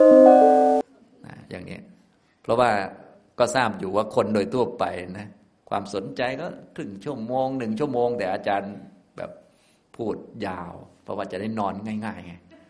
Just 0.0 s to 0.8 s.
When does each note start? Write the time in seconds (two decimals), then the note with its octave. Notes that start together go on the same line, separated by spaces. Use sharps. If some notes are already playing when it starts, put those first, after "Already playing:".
Already playing: D#4 C5 D#5
0.11 C4
0.26 D5 F#5
0.41 A4